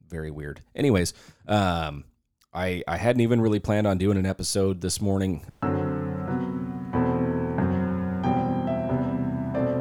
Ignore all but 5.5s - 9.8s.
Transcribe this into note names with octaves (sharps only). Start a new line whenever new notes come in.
F#2 D3 F#3 C4 E6
C3 F#3 B3
E2 B2 A3 C4 B5
F#2 F#3 C4
E2 B2 G3 C4 G5
E5
E2 C3 G3 B3
B2 A3 C4 D5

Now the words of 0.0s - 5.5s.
Very weird. Anyways, um, I I hadn't even really planned on doing an episode this morning.